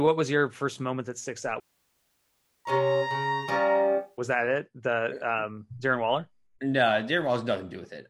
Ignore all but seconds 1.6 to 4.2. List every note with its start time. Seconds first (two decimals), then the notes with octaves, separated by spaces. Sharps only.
2.67 C3 C#4 C#5 A#5
3.11 C#3
3.48 F3 G3 C#4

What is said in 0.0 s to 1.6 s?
What was your first moment that sticks out?